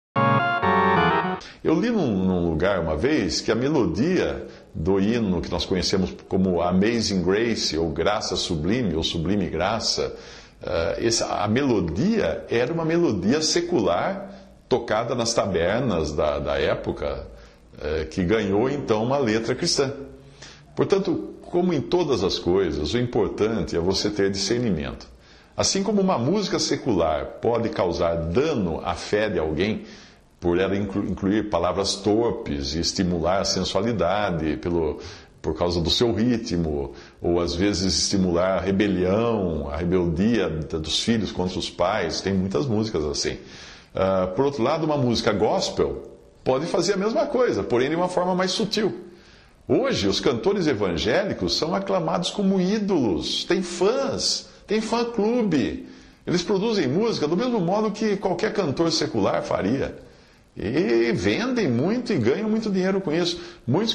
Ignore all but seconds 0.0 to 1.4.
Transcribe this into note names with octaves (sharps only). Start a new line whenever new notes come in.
A#2 C#3 G#3 C#5 F5
F4 F5
F#2 G3 A4 C#5 A#5
E2 F3 G#4 A4 F#5 D6
E4 G4 G#4 A#4
F#3